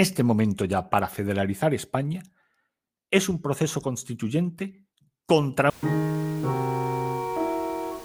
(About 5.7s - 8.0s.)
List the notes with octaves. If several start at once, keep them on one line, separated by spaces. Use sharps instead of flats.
D#3 G#4 A#6
C3 F#4 A#4
E4